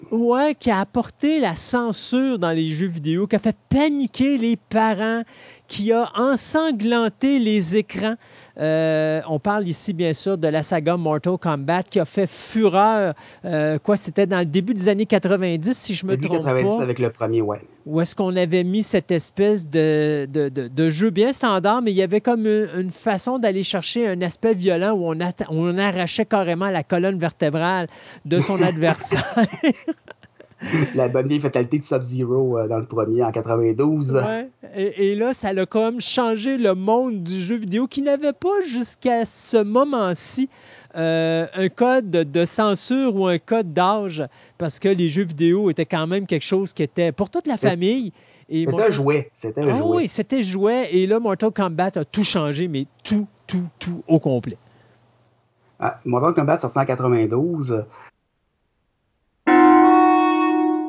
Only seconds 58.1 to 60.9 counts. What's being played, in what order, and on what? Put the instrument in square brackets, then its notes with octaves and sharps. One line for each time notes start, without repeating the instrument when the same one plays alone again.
[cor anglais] C4 [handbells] D#4 F4 F#5
[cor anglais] F#4